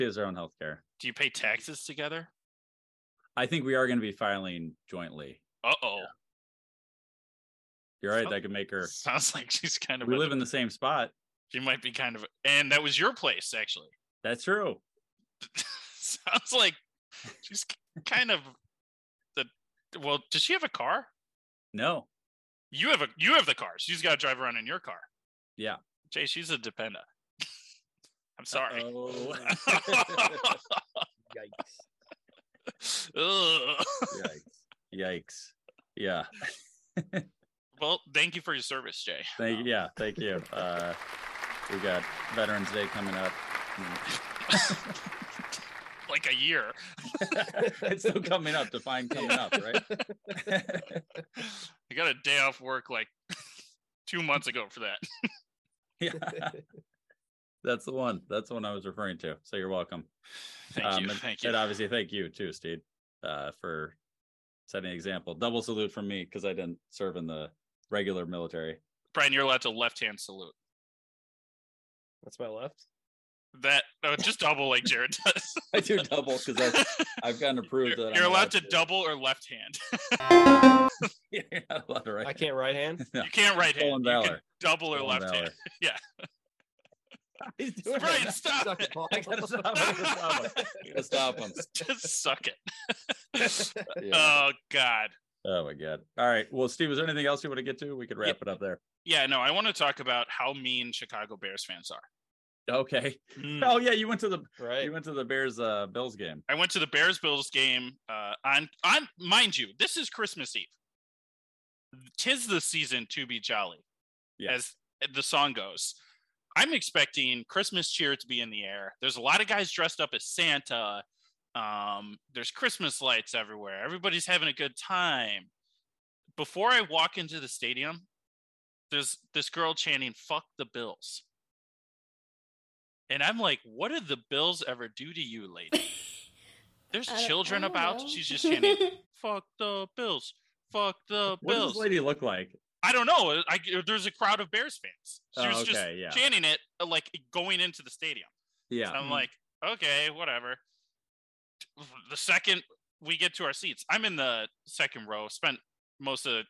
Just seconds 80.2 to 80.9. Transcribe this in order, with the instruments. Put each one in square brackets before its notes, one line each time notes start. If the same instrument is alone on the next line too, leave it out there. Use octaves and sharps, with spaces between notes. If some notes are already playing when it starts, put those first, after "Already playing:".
Already playing: [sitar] C3
[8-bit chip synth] F4
C#4
C4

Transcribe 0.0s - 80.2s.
has her own health care. Do you pay taxes together? I think we are going to be filing jointly. Uh oh. You're right. That could make her. Sounds like she's kind of. We a- live in the same spot. She might be kind of, and that was your place actually. That's true. Sounds like she's kind of the. Well, does she have a car? No. You have a you have the car. She's got to drive around in your car. Yeah. Jay, she's a dependent. I'm sorry. Yikes. Yikes. Yikes. Yeah. Well, thank you for your service, Jay. Thank you. Yeah, thank you. Uh, we got Veterans Day coming up. Like a year. it's still coming up. Define coming up, right? I got a day off work like two months ago for that. yeah. That's the one. That's the one I was referring to. So you're welcome. Thank you. and, Thank you. And obviously, thank you too, Steve, uh, for setting an example. Double salute from me because I didn't serve in the regular military. Brian, you're allowed to left hand salute. That's my left. That no, just double like Jared does. I do double because I've gotten approved You're, that you're I'm allowed to double or left hand.